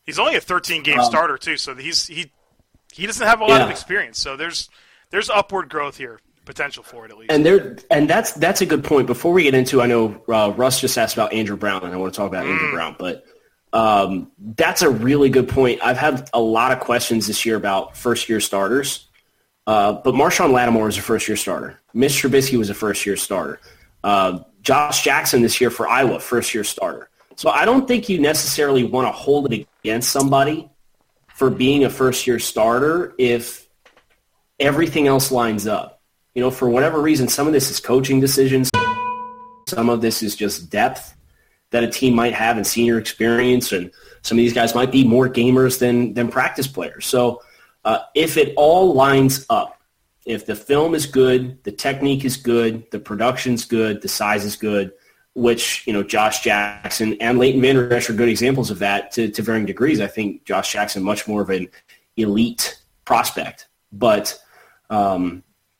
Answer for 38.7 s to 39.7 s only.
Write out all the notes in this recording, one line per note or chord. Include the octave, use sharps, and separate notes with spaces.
B4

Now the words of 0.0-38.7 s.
He's only a 13 game um, starter too, so he's he he doesn't have a lot yeah. of experience. So there's there's upward growth here, potential for it at least. And there and that's that's a good point. Before we get into, I know uh, Russ just asked about Andrew Brown, and I want to talk about mm. Andrew Brown, but um, that's a really good point. I've had a lot of questions this year about first year starters. Uh, but Marshon Lattimore was a first-year starter. Mitch Trubisky was a first-year starter. Uh, Josh Jackson this year for Iowa, first-year starter. So I don't think you necessarily want to hold it against somebody for being a first-year starter if everything else lines up. You know, for whatever reason, some of this is coaching decisions.